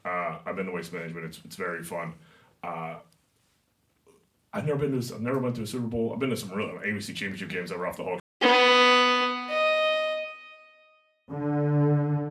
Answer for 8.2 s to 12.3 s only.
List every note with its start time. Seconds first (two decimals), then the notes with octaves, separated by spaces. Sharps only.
8.42 B3
9.50 D#5
11.31 D3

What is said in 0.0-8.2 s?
Uh, I've been to waste management. It's it's very fun. I've never been to. I've never went to a Super Bowl. I've been to some real AFC championship games that were off the hook.